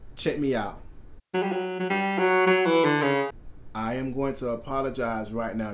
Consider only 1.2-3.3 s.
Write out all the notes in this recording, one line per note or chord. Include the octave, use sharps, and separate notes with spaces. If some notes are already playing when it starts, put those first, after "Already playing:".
F#3
G3
F#3
F#3
G3
F#3
F#3
E3
D3
C#3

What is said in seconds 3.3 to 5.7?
I am going to apologize right now.